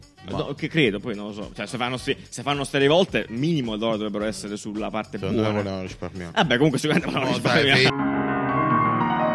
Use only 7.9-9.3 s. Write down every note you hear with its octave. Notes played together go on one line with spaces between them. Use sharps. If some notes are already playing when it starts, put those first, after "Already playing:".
Already playing: C#3 C6
C#2
C2
C2
C3
C#6
D#3 C6
A#2 C#6
C6
A#1
A#2 A#5
F#5
D#5